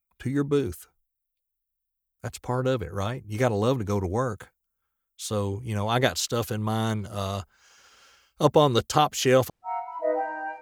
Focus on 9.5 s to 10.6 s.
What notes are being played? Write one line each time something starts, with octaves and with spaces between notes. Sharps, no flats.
F5 F#5 A#5 E6
B5
D#4 B4 D#5 E5
G5 A#5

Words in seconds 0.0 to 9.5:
to your booth. That's part of it, right? You got to love to go to work. So, you know, I got stuff in mine uh, up on the top shelf.